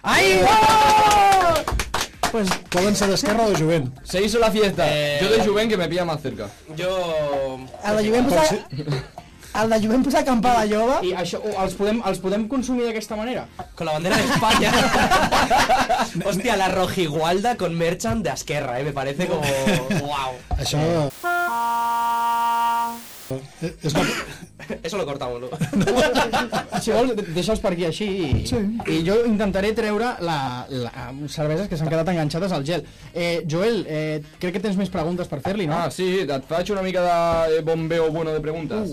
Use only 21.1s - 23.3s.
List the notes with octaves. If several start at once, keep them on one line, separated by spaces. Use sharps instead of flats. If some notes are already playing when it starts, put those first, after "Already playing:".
F4
A#3